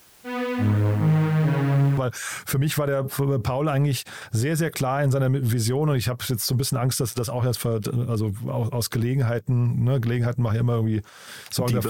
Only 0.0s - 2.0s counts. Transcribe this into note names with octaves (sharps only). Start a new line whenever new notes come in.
B3
G#2
D#3
C#3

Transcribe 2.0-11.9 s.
weil für mich war der Paul eigentlich sehr, sehr klar in seiner Vision und ich habe jetzt so ein bisschen Angst, dass das auch erst für, also aus Gelegenheiten, ne? Gelegenheiten machen ja immer irgendwie Sorgen Liebe.